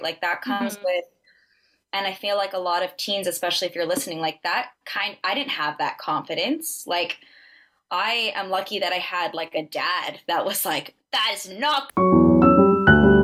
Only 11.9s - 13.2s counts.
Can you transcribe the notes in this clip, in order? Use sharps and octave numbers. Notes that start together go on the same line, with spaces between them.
F#3 C#6
E2
F#3
C#4 E6
G3
G3
D2 F#6
G3